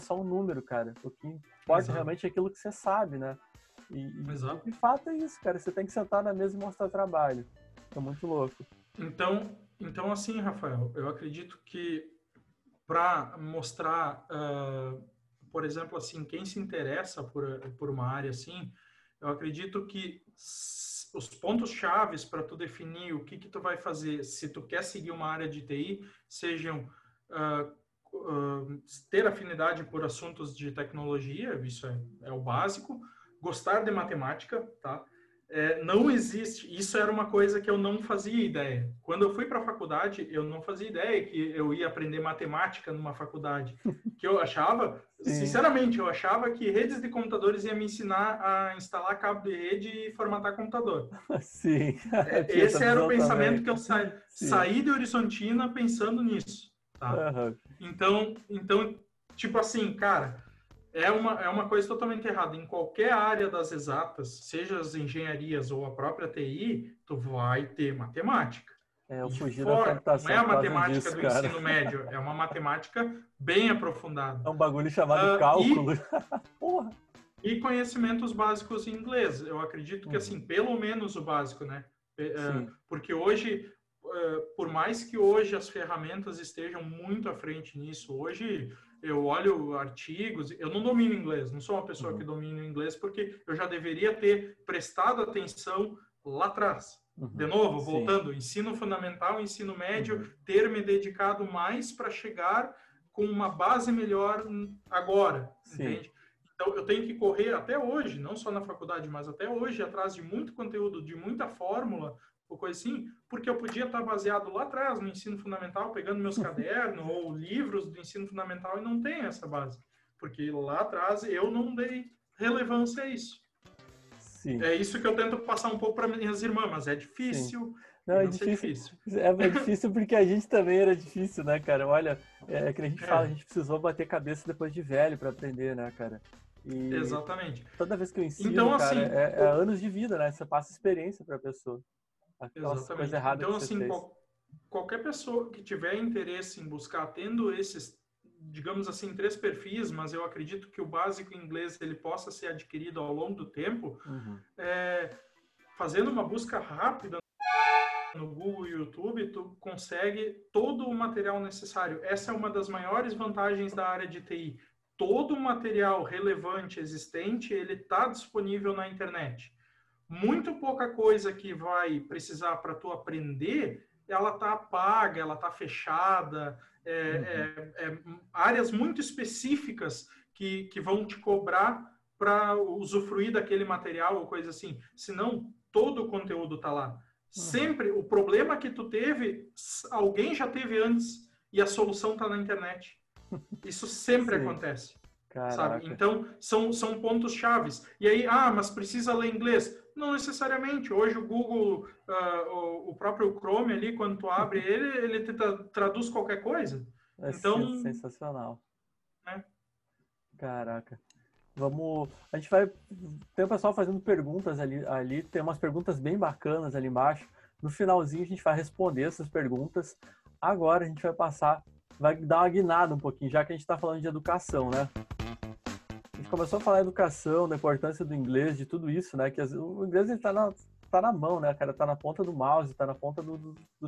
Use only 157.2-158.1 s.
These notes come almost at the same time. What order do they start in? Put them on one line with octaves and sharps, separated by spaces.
G#5 F#5 D6 A4 A5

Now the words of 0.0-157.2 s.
só um número, cara. O que importa Exato. realmente é aquilo que você sabe, né? E, e, de fato é isso, cara. Você tem que sentar na mesa e mostrar trabalho. É muito louco. Então, então assim, Rafael, eu acredito que para mostrar, uh, por exemplo, assim, quem se interessa por, por uma área assim, eu acredito que os pontos chaves para tu definir o que que tu vai fazer se tu quer seguir uma área de TI sejam uh, uh, ter afinidade por assuntos de tecnologia, isso é, é o básico, gostar de matemática, tá? É, não existe, isso era uma coisa que eu não fazia ideia. Quando eu fui para a faculdade, eu não fazia ideia que eu ia aprender matemática numa faculdade. Que eu achava, Sim. sinceramente, eu achava que redes de computadores ia me ensinar a instalar cabo de rede e formatar computador. Sim. É, esse era o pensamento também. que eu sa saí de Horizontina pensando nisso. Tá? Uhum. Então, então, tipo assim, cara, é uma, é uma coisa totalmente errada. Em qualquer área das exatas, seja as engenharias ou a própria TI, tu vai ter matemática. É, eu fugi fora, da. Não é a matemática disso, do cara. ensino médio, é uma matemática bem aprofundada. É um bagulho chamado uh, cálculo. E. E conhecimentos básicos em inglês. Eu acredito que, uhum. assim, pelo menos o básico, né? Uh, porque hoje por mais que hoje as ferramentas estejam muito à frente nisso, hoje eu olho artigos, eu não domino inglês, não sou uma pessoa uhum. que domina inglês, porque eu já deveria ter prestado atenção lá atrás. Uhum. De novo, Sim. voltando, ensino fundamental, ensino médio, uhum. ter me dedicado mais para chegar com uma base melhor agora, Sim. entende? Então, eu tenho que correr até hoje, não só na faculdade, mas até hoje, atrás de muito conteúdo, de muita fórmula, ou coisa assim, porque eu podia estar baseado lá atrás no ensino fundamental, pegando meus cadernos ou livros do ensino fundamental e não tem essa base, porque lá atrás eu não dei relevância a isso. Sim. É isso que eu tento passar um pouco para minhas irmãs, mas é difícil. Sim. Não, é difícil. difícil. É, é, difícil porque a gente também era difícil, né, cara? Olha, é, é que a gente é. fala, a gente precisou bater cabeça depois de velho para aprender, né, cara? E Exatamente. Toda vez que eu ensino, então, cara, assim, é, é, anos de vida, né? Você passa experiência para a pessoa. Exatamente. Então, assim, qual, qualquer pessoa que tiver interesse em buscar, tendo esses, digamos assim, três perfis, mas eu acredito que o básico em inglês ele possa ser adquirido ao longo do tempo, uhum. é, fazendo uma busca rápida